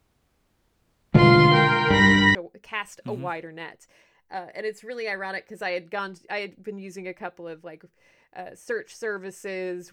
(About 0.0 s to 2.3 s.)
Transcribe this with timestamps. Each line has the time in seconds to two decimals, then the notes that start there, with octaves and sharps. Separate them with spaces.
1.14 B2 D3 G#3 F4 C6
1.53 A#4 G5
1.90 G2 B5 A#6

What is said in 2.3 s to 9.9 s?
a cast a mm-hmm. wider net, uh, and it's really ironic because I had gone, I had been using a couple of like uh, search services